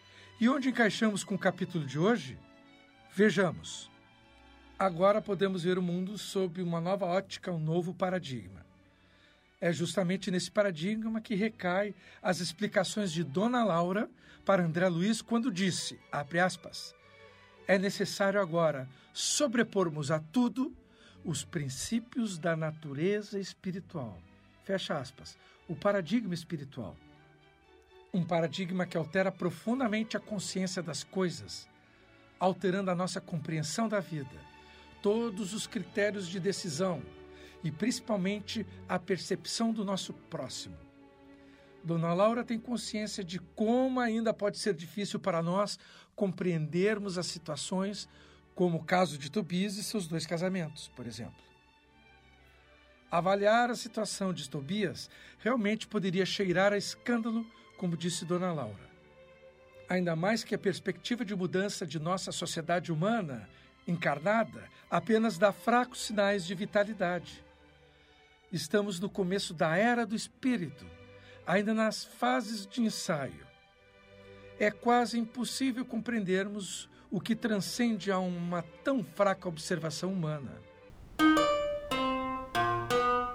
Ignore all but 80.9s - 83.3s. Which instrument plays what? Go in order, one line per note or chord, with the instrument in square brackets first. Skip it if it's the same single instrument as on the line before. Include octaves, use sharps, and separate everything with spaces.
[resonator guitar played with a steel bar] D#4
D5
C4
A#2
B3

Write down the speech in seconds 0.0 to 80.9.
E onde encaixamos com o capítulo de hoje? Vejamos. Agora podemos ver o mundo sob uma nova ótica, um novo paradigma. É justamente nesse paradigma que recai as explicações de Dona Laura para André Luiz quando disse, abre aspas, é necessário agora sobrepormos a tudo os princípios da natureza espiritual. Fecha aspas. O paradigma espiritual. Um paradigma que altera profundamente a consciência das coisas, alterando a nossa compreensão da vida, todos os critérios de decisão, e principalmente a percepção do nosso próximo. Dona Laura tem consciência de como ainda pode ser difícil para nós compreendermos as situações, como o caso de Tobias e seus dois casamentos, por exemplo. Avaliar a situação de Tobias realmente poderia cheirar a escândalo, como disse Dona Laura. Ainda mais que a perspectiva de mudança de nossa sociedade humana, encarnada, apenas dá fracos sinais de vitalidade. Estamos no começo da era do espírito, ainda nas fases de ensaio. É quase impossível compreendermos o que transcende a uma tão fraca observação humana.